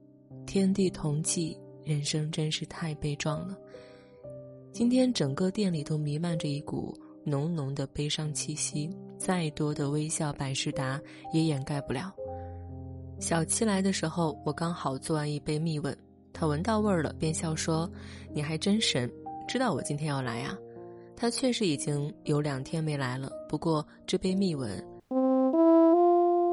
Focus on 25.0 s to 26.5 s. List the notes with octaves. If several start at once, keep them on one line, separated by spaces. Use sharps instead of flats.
C4
E4
F4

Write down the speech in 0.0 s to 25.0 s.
天地同济，人生真是太悲壮了。今天整个店里都弥漫着一股浓浓的悲伤气息，再多的微笑百事达也掩盖不了。小七来的时候，我刚好做完一杯蜜吻，他闻到味儿了，便笑说：“你还真神，知道我今天要来啊。”他确实已经有两天没来了，不过这杯蜜吻。